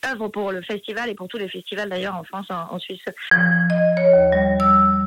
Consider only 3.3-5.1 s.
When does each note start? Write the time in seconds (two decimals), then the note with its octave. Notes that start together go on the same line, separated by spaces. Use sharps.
3.31 F3
3.70 D#5
3.97 C#5
4.13 D#2
4.32 G3
4.60 E6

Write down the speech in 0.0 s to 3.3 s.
œuvrent pour le festival et pour tous les festivals d'ailleurs en France, en, en Suisse,